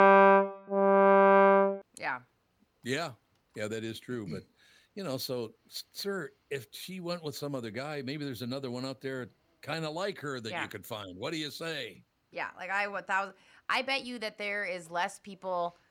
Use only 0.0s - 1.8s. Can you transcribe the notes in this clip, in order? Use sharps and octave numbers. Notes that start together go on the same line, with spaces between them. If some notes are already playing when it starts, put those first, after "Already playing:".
Already playing: G3
G3